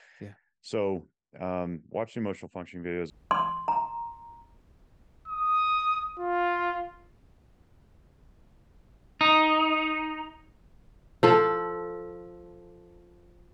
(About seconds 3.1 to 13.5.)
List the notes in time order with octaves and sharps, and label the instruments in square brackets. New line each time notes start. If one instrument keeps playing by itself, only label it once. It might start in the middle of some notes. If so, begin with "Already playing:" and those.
[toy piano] C6
A#5
[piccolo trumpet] D#6
F4
[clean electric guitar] D#4
[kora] F3 A4